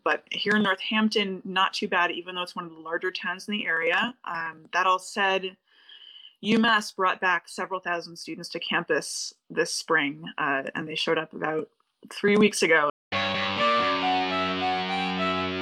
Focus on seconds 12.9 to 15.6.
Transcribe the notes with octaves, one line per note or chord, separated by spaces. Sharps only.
G2 C#5
G2
A#2 D5
F#2
F#5
E5
F#5
G5
E5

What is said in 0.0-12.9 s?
but here in northampton not too bad even though it's one of the larger towns in the area um, that all said UMass brought back several thousand students to campus this spring, uh, and they showed up about three weeks ago.